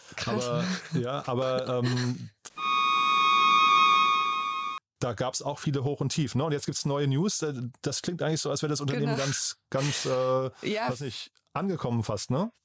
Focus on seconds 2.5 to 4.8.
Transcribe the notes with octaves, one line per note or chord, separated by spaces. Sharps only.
C#6 D#6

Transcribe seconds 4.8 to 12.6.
da gab es auch viele Hoch und Tief. Ne? Und jetzt gibt's neue News. Äh, das klingt eigentlich so, als wäre das Unternehmen genau. ganz, ganz, äh, ja. weiß nicht, angekommen fast, ne?